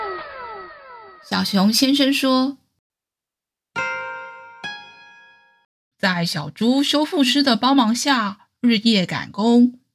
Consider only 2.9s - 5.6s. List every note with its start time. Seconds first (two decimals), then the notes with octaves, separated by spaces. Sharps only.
3.76 A#4 C5
4.64 G#5